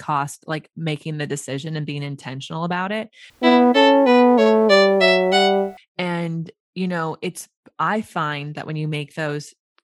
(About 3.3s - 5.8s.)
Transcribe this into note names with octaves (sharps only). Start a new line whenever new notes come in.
B3 E4
C#4 A4
B3 B4
A3 C#5
G3 D5
F#3 E5
G3 F#5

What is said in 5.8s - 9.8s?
and you know it's i find that when you make those